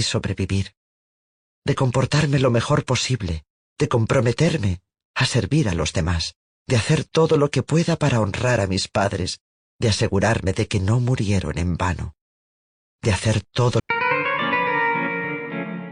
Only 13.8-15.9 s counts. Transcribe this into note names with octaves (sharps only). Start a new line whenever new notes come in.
A#4
B4
D3 C5
C#5
F3 A#3 C#4 D5
B4
D3 A#4
F3 A#3 C#4
D3
F3 A3 C#4